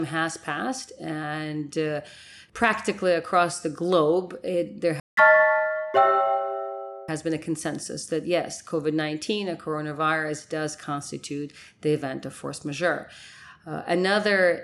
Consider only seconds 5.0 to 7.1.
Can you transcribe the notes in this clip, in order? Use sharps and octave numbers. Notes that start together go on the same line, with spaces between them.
D#5 A5 C#6 F6 A6 B6
G4 C#5 E5 G5 E6